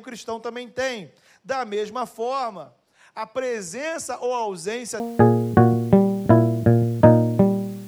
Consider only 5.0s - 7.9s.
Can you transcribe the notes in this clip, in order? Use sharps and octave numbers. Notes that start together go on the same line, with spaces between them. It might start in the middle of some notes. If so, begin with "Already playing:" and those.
Already playing: A#3
A#2 G#4
A#2 F#4
G3
A#2 E4
A#2
A#2 D#4
G3